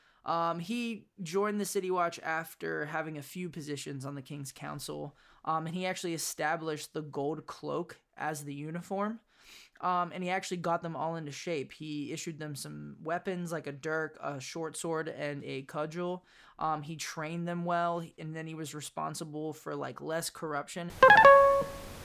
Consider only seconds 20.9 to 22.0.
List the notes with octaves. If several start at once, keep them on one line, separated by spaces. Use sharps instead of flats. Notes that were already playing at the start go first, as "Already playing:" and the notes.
C5
G#5
A5
C#5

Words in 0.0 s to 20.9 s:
Um, he joined the City Watch after having a few positions on the King's Council, um, and he actually established the gold cloak as the uniform. Um, and he actually got them all into shape. He issued them some weapons like a dirk, a short sword, and a cudgel. Um, he trained them well, and then he was responsible for like less corruption.